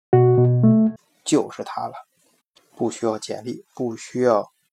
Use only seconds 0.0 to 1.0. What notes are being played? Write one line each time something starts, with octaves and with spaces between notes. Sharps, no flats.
B2 F#4
B2
A3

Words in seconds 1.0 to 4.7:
就是他了。不需要简历，不需要